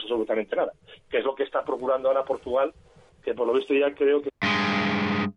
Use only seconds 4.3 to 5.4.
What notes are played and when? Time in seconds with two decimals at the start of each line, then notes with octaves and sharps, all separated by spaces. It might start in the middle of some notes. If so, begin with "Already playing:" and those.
4.43 G2 G#3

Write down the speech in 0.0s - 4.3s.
absolutamente nada. Que es lo que está procurando ahora Portugal, que por lo visto ya creo que